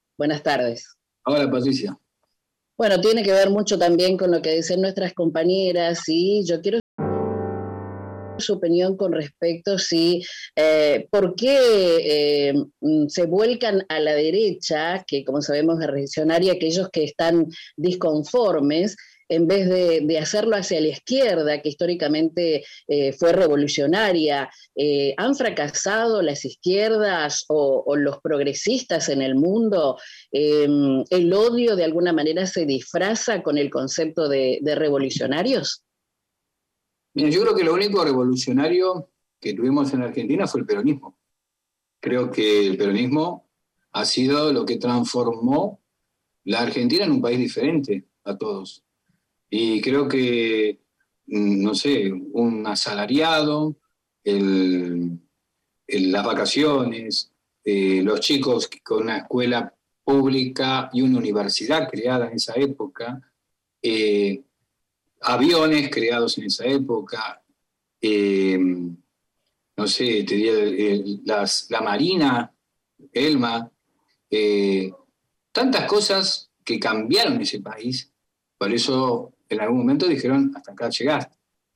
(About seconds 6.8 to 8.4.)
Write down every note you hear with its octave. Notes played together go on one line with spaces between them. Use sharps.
G2 D#3 A3 C4 F#4